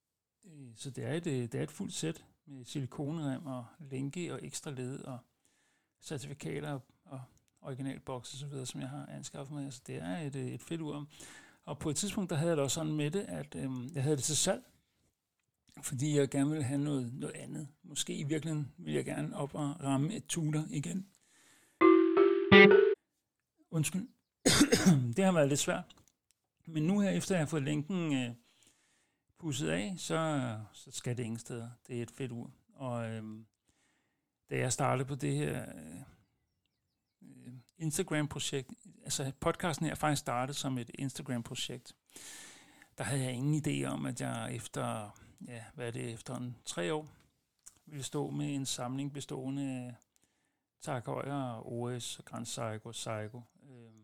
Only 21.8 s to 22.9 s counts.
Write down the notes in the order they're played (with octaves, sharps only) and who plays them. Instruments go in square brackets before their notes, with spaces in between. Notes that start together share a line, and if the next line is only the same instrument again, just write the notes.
[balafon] E4 F#4
F4 G4
[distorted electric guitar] G3 [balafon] F#4 G#4
[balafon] G4 A4